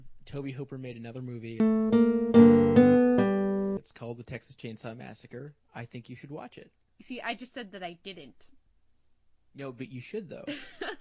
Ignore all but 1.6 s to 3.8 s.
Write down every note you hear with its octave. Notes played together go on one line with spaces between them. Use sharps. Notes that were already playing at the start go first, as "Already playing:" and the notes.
Already playing: A3
A#3
G2 D3 A#3
B3
G3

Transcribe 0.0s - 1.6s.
Tobe Hooper made another movie.